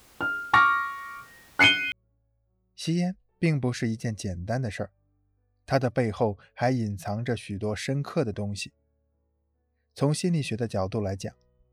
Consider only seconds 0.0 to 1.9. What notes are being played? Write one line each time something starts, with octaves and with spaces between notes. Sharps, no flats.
F6
C#6 D6 F6 A#6
F#6 C7 C#7 D#7 G7